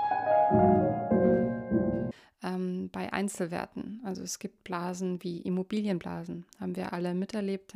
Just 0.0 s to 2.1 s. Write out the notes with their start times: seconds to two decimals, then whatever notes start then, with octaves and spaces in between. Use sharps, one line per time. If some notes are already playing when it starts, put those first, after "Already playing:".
Already playing: G#5
0.11 F#5
0.26 D#5
0.31 F5
0.50 A#1 G#2 D#3 F#3 D#5
0.59 F5
0.67 D#5
0.81 C#5
1.11 C2 A#2 F#3 A#3 C5
1.71 C2 A#2 F3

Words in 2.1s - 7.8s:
ähm, bei Einzelwerten. Also es gibt Blasen wie Immobilienblasen, haben wir alle miterlebt.